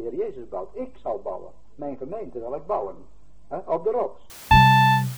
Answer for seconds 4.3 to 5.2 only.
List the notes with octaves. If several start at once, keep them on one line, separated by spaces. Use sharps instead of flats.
C3 G3 A5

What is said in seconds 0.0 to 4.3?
De Heer Jezus bouwt. Ik zal bouwen. Mijn gemeente zal ik bouwen. Op de rots.